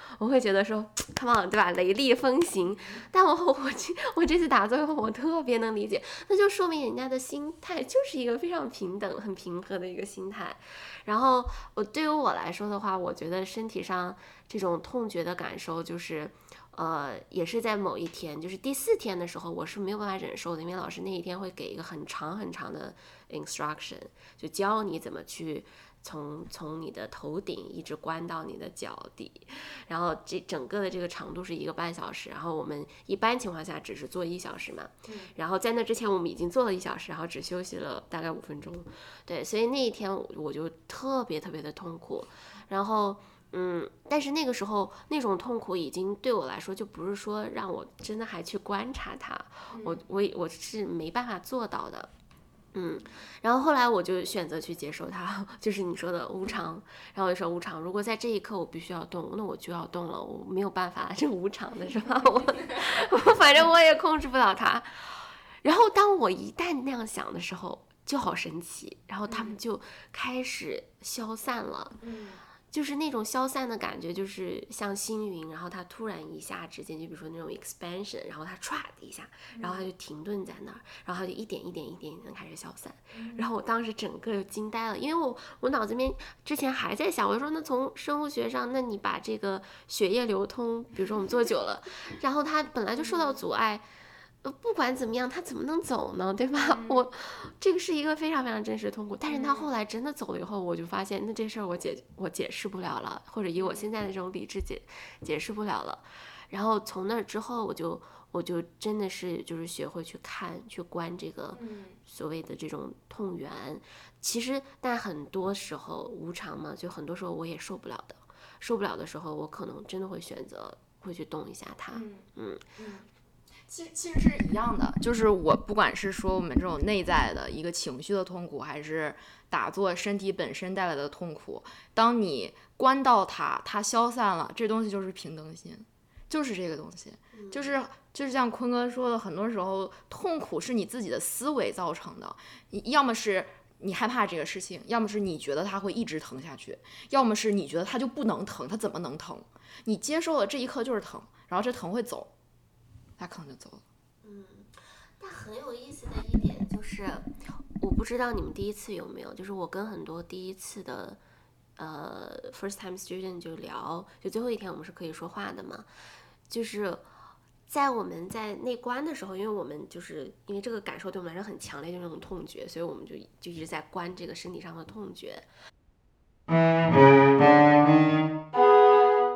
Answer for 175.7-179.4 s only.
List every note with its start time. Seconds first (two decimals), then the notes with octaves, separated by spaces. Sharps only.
176.49 E3
176.91 C#3
177.38 D3
177.84 D#3
178.54 B3 G#4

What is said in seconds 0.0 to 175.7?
我会觉得说，come on，对吧？雷厉风行。但我我这我这次打坐以后，我特别能理解，那就说明人家的心态就是一个非常平等、很平和的一个心态。然后我对于我来说的话，我觉得身体上这种痛觉的感受就是。呃，也是在某一天，就是第四天的时候，我是没有办法忍受的，因为老师那一天会给一个很长很长的 instruction，就教你怎么去从从你的头顶一直关到你的脚底，然后这整个的这个长度是一个半小时，然后我们一般情况下只是做一小时嘛，然后在那之前我们已经做了一小时，然后只休息了大概五分钟，对，所以那一天我就特别特别的痛苦，然后。嗯，但是那个时候那种痛苦已经对我来说就不是说让我真的还去观察它，我我我是没办法做到的，嗯，然后后来我就选择去接受它， 就是你说的无常，然后我就说无常，如果在这一刻我必须要动，那我就要动了，我没有办法，这无常的是吧？我我反正我也控制不了它。然后当我一旦那样想的时候，就好神奇，然后他们就开始消散了，嗯。就是那种消散的感觉，就是像星云，然后它突然一下之间，就比如说那种 expansion，然后它唰的一下，然后它就停顿在那儿，然后它就一点一点一点一点开始消散，然后我当时整个就惊呆了，因为我我脑子里面之前还在想，我就说那从生物学上，那你把这个血液流通，比如说我们坐久了，然后它本来就受到阻碍。不管怎么样，他怎么能走呢？对吧？我这个是一个非常非常真实的痛苦。但是他后来真的走了以后，我就发现，那这事儿我解我解释不了了，或者以我现在的这种理智解解释不了了。然后从那之后，我就我就真的是就是学会去看去观这个所谓的这种痛源。其实，但很多时候无常嘛，就很多时候我也受不了的，受不了的时候，我可能真的会选择会去动一下它。嗯。其实其实是一样的，就是我不管是说我们这种内在的一个情绪的痛苦，还是打坐身体本身带来的痛苦，当你关到它，它消散了，这东西就是平等心，就是这个东西，就是就是像坤哥说的，很多时候痛苦是你自己的思维造成的，你要么是你害怕这个事情，要么是你觉得它会一直疼下去，要么是你觉得它就不能疼，它怎么能疼？你接受了这一刻就是疼，然后这疼会走。他可能就走了。嗯，但很有意思的一点就是，我不知道你们第一次有没有，就是我跟很多第一次的 呃 first time student 就聊，就最后一天我们是可以说话的嘛，就是在我们在内观的时候，因为我们就是因为这个感受对我们来说很强烈，就是那种痛觉，所以我们就就一直在观这个身体上的痛觉。